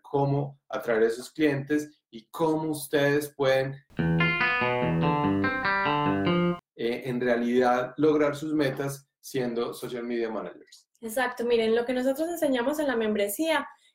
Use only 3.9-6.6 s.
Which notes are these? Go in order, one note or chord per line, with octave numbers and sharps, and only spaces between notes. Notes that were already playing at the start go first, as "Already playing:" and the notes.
E2
F4
B3
B2
E2
D3
G2
C4
G3
D3
G2
F3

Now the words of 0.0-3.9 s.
cómo atraer a esos clientes y cómo ustedes pueden